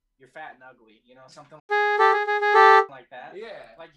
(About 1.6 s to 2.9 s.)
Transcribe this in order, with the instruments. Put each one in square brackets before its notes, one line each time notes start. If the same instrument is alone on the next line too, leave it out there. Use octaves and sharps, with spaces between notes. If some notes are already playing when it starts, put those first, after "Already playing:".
[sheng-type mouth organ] G#4
G4 A4
G#4
G#4
G#4
G4 A4